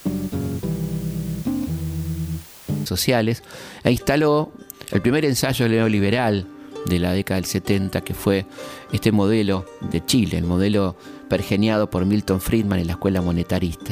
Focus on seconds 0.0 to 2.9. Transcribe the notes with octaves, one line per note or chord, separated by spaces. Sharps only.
F#1 F#3 G3 D4
E1 F#2 A#2 C#3
B1 D#3 E3 G3
F1 A#3 C4 D4
E2 D#3 E3
G2 D3 G#3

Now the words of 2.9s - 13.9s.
sociales, e instaló el primer ensayo neoliberal de la década del 70, que fue este modelo de Chile, el modelo pergeniado por Milton Friedman en la escuela monetarista.